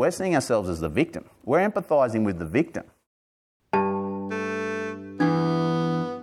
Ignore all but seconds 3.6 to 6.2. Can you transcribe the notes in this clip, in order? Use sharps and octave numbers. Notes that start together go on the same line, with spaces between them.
G2 A5
A3
E2 E3 B3 D4